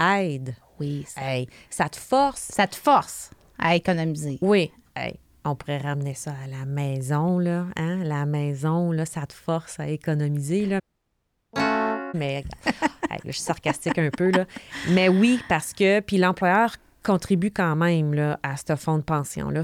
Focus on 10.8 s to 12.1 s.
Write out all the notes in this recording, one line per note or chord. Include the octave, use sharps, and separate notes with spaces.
A3 C#4 F4 F#4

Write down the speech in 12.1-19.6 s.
Mais hey, je suis sarcastique un peu, là. Mais oui, parce que, puis l'employeur contribue quand même là, à ce fonds de pension-là.